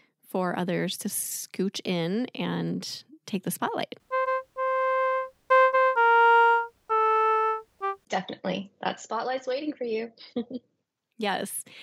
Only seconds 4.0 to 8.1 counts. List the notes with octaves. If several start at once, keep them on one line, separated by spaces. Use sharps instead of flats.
C5
C5
C5
C5
C5
A#4
A4
G4